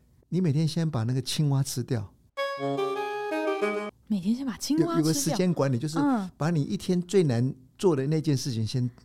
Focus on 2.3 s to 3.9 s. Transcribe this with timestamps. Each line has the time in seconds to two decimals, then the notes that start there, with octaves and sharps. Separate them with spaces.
2.38 C#5
2.60 C#3
2.78 G4
2.96 G#4
3.31 D#4
3.47 G4
3.62 G#3
3.75 G#3